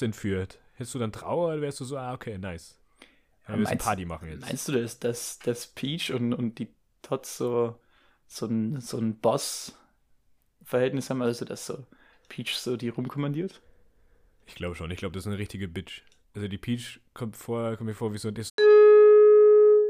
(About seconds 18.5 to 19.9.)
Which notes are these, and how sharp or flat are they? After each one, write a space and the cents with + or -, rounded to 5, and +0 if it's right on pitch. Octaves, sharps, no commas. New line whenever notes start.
G#4 +25